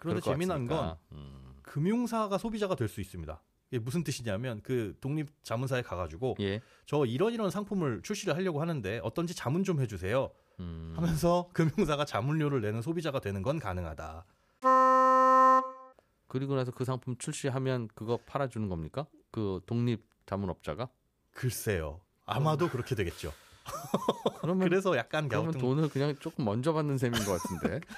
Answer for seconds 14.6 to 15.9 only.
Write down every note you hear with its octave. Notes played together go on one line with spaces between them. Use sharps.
C4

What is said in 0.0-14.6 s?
그런데 재미난 같으니까. 음. 금융사가 소비자가 될 수 있습니다. 이게 무슨 뜻이냐면 그 독립 자문사에 가가지고 예. 저 이런 이런 상품을 출시를 하려고 하는데 어떤지 자문 좀 해주세요. 음. 하면서 금융사가 자문료를 내는 소비자가 되는 건 가능하다.